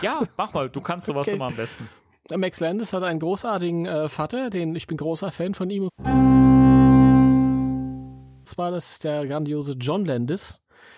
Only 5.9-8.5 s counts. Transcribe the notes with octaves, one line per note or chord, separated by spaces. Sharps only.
C2 C4